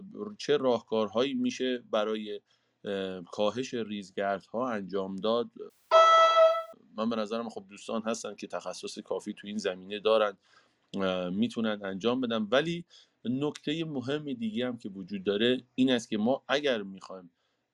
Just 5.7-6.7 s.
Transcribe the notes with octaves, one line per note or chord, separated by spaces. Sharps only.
E5